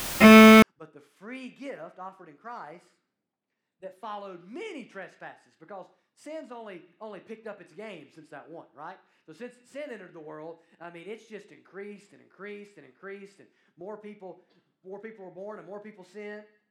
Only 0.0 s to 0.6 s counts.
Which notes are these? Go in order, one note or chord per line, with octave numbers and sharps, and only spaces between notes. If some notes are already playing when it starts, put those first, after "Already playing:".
A3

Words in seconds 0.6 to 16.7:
But the free gift offered in Christ that followed many trespasses, because sin's only, only picked up its game since that one, right? So since sin entered the world, I mean, it's just increased and increased and increased, and more people, more people were born and more people sin.